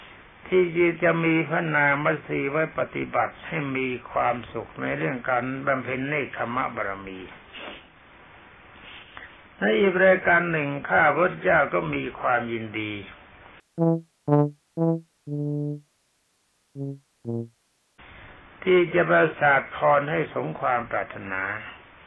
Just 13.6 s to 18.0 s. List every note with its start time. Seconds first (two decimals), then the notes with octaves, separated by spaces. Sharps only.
13.78 E3
14.28 D3
14.77 E3
15.27 D3
16.76 C#3
17.25 A#2